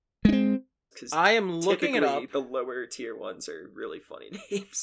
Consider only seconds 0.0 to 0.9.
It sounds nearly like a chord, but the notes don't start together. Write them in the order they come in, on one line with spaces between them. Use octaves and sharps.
G#3 D4 C4